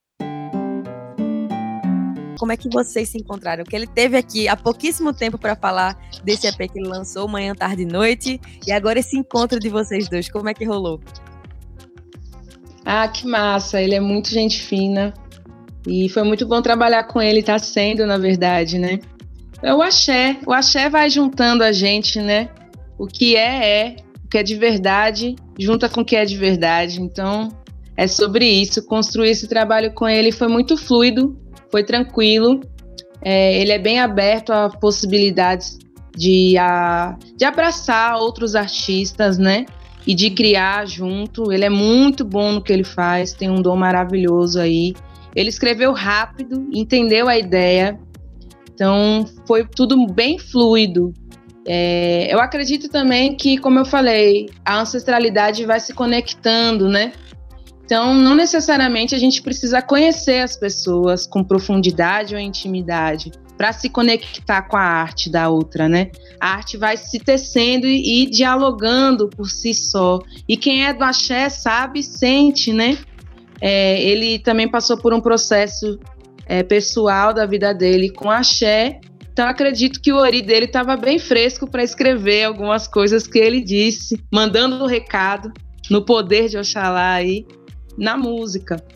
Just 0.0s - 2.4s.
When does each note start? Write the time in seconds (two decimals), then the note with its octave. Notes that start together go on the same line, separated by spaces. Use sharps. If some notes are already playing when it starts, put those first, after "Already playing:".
0.20 D3 E5 G5
0.53 G3 C4
0.85 B2
1.18 A3 D4
1.50 A2 E5 G5
1.83 F#3 C4
2.16 D3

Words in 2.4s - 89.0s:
como é que vocês se encontraram. Que ele teve aqui há pouquíssimo tempo para falar desse EP que ele lançou, Manhã, Tarde e Noite, e agora esse encontro de vocês dois. Como é que rolou? Ah, que massa! Ele é muito gente fina e foi muito bom trabalhar com ele, tá sendo, na verdade, né? É o axé. O axé vai juntando a gente, né? O que é, é. O que é de verdade, junta com o que é de verdade. Então, é sobre isso. Construir esse trabalho com ele foi muito fluido, foi tranquilo. É, ele é bem aberto a possibilidades de, a, de abraçar outros artistas, né? E de criar junto. Ele é muito bom no que ele faz, tem um dom maravilhoso aí. Ele escreveu rápido, entendeu a ideia, então foi tudo bem fluido. É, eu acredito também que, como eu falei, a ancestralidade vai se conectando, né? Então, não necessariamente a gente precisa conhecer as pessoas com profundidade ou intimidade para se conectar com a arte da outra, né? A arte vai se tecendo e, e dialogando por si só. E quem é do axé sabe, sente, né? É, ele também passou por um processo é, pessoal da vida dele com axé. Então acredito que o ori dele estava bem fresco para escrever algumas coisas que ele disse, mandando o um recado no poder de Oxalá aí na música.